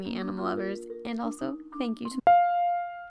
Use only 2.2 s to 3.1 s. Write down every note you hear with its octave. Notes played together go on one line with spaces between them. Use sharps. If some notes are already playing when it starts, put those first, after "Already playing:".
F5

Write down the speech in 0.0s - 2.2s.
me, animal lovers, and also thank you to